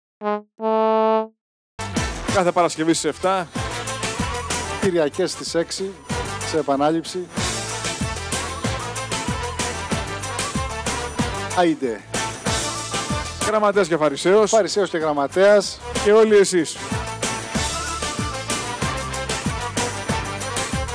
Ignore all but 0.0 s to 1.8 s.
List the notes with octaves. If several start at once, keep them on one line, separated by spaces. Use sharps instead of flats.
G#3
A3